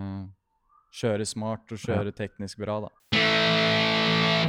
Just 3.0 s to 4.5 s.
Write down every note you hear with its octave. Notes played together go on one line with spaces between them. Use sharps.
E3 A3